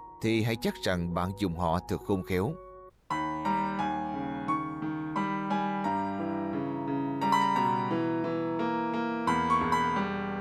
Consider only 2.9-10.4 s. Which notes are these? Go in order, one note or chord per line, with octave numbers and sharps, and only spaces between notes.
D#2 B5
G3 A#5
D#2 G#5
C#3
D#3 C#6
D#3
G3 B5
G3 G#5
G2 A#5
E3
C#3
C#3
G3 A#5
B5
A#5
B2 A#5
E3
E3
A#3
A#3
E2 B5
C#6
E1
B5
G3